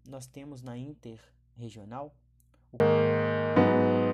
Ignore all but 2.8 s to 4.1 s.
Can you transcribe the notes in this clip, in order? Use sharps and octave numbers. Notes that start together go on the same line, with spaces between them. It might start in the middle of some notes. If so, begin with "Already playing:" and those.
Already playing: G#2 D#3 A#3
G#2 F#3 B3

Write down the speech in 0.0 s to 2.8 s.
nós temos na interregional o